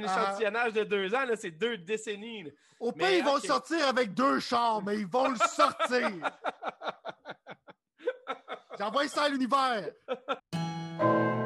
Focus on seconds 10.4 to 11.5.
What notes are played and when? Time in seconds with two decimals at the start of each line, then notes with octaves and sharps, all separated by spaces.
10.53 E3 F#5 G#5
10.99 B2 A3 E4 C5 D5 D#5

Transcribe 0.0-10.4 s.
échantillonnage de deux ans, c'est deux décennies. là. Au pire, ils vont sortir avec deux chars, mais ils vont le sortir. J'envoie ça à l'univers.